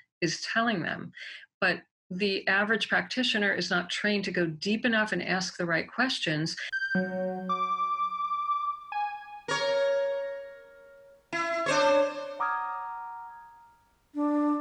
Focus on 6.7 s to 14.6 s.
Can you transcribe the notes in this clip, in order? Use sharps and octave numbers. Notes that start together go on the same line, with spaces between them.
G6
F#3
D6
G#5
A#4 C#5
E4
D4 C5 C#5
F#5 A#5 D6 D#6 F6 G#6
D4